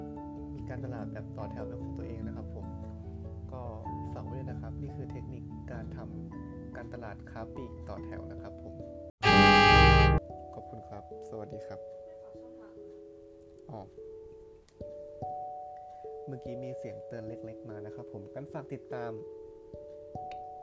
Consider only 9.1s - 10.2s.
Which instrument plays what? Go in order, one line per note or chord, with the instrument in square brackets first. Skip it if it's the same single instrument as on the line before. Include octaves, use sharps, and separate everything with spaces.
[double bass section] G#1 G2 [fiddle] G4 G#4
[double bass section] C2 G#2 D#3